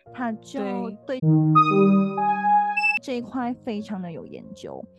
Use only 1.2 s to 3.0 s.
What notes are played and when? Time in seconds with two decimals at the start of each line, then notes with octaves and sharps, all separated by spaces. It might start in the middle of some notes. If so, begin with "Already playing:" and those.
1.22 D#3
1.55 D#6
1.70 G3
2.17 G#5
2.77 E7